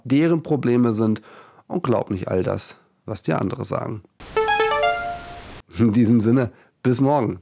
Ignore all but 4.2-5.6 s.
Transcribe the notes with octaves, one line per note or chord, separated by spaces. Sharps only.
A4
G#5
A4
D5
F5